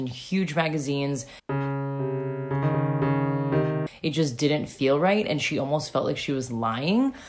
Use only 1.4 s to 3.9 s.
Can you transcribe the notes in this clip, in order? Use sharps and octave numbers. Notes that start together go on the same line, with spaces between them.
C#3
C3
C#3
D#3
C#3
C#3
C3 D#3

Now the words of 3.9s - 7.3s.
it just didn't feel right. And she almost felt like she was lying.